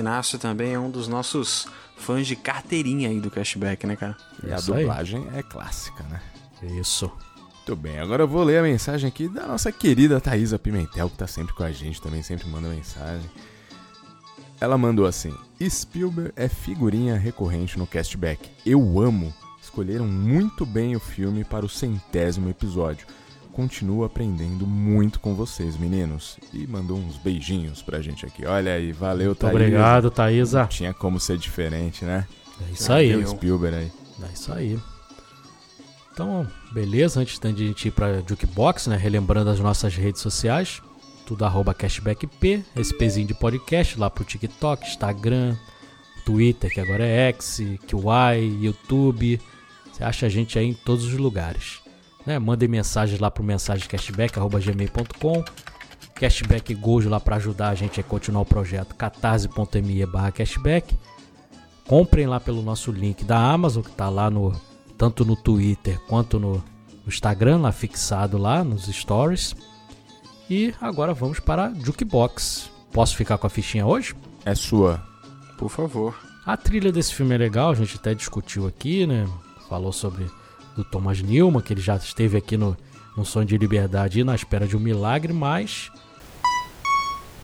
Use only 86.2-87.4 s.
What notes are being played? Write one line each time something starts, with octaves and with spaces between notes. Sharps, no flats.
B5
C#6